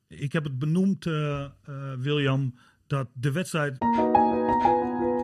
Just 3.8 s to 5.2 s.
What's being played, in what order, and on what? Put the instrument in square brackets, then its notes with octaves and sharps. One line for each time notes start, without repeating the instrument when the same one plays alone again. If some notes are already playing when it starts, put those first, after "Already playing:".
[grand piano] A#3 [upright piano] A#5
[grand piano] D#4 F#4 B4 D#5
[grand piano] A#3 [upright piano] G#5
[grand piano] D#4 F#4 B4 D#5
[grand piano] B3 [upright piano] A#5
[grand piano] F4 B4 [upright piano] G#5
[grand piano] B3
F4 B4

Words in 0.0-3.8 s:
Ik heb het benoemd, eh, eh, William, dat de wedstrijd.